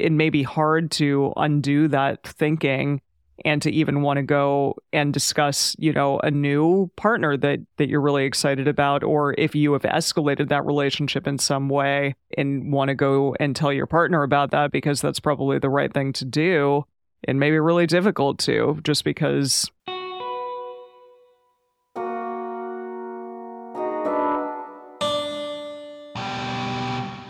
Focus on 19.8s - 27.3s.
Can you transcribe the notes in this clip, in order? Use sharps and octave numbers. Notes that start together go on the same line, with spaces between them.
F#4
B4
A#3 F#4 F#5 G#5
D#4 F#4 G#4 A#5
D4 B4 E5 A5
D4
B2 G3